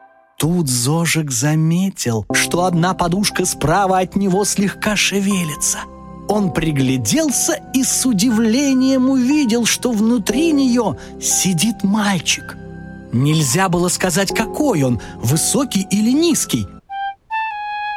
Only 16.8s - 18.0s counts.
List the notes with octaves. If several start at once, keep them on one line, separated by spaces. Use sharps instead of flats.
G5
A5
G#5